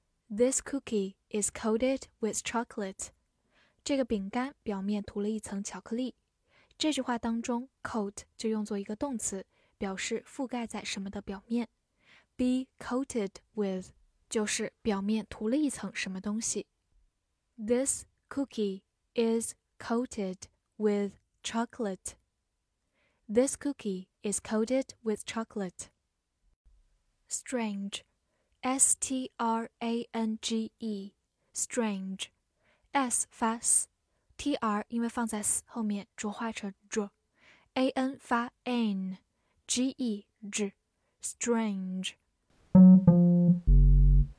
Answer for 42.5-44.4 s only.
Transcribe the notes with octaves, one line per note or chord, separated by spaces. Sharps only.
F#3
F3
F#1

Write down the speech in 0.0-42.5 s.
：This cookie is coated with chocolate。这个饼干表面涂了一层巧克力。这句话当中，coat 就用作一个动词。表示覆盖在什么的表面，be coated with 就是表面涂了一层什么东西。This cookie is coated with chocolate. This cookie is coated with chocolate. Strange, S T R A N G E, strange, S 发 s，T R 因为放在 s 后面浊化成 j，A N 发 n。g e g strange